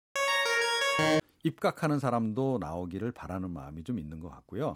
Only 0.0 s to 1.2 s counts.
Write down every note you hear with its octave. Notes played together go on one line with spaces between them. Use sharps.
C#5
A#5
A#4
G#6
C#5
D#3